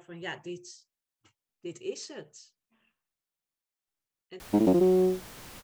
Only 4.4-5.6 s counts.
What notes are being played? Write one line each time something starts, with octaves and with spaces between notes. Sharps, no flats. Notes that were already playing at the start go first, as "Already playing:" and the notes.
G#2
A2
F#2
F3
F#3